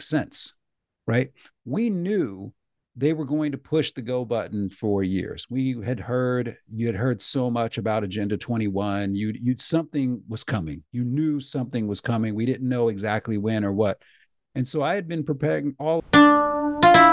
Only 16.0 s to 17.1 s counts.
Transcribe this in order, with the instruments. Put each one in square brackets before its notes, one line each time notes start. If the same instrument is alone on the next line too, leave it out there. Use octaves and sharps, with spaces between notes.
[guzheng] D4
F4
E4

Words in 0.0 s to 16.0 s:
sense, right? We knew they were going to push the go button for years. We had heard you had heard so much about Agenda 21. You you something was coming. You knew something was coming. We didn't know exactly when or what. And so I had been preparing all